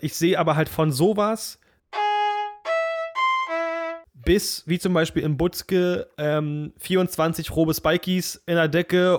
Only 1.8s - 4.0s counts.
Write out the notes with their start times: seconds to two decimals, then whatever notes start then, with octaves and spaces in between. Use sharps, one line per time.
1.93 G#4
2.65 E5
3.15 C6
3.49 E4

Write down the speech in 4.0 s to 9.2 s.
bis, wie zum Beispiel im Butzke, ähm, 24 robe Spikies in der Decke